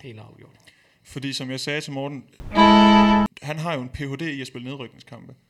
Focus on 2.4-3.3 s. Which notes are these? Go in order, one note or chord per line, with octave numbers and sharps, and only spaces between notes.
G#3 E4 A4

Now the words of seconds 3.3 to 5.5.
han har jo en Ph.D. i at spille nedrykningskampe.